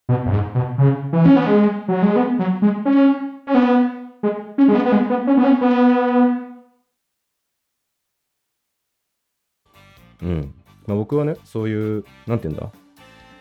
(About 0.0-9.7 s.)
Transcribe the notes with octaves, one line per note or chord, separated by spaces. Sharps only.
B2
F#2
G#2
B2
C#3
E3
C#4
B3
G#3
F#3
G#3
B3
F#3
G#3
C#4
C#4
B3
G#3
C#4
G#3
B3
B3
G#3
B3
C#4
B3
C#4
B3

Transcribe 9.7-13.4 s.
うん。まあ、僕はね、そういう、なんて言うんだ、